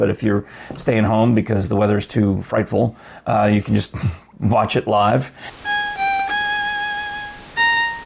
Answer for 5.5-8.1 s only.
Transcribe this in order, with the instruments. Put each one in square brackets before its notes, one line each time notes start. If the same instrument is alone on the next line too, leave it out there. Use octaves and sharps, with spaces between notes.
[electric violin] G#5
G5
G#5
A#5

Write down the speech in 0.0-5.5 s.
But if you're staying home because the weather's too frightful, uh, you can just watch it live.